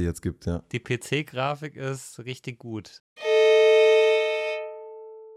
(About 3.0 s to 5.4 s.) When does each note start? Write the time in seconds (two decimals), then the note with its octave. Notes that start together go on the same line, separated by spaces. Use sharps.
3.21 A4 D#5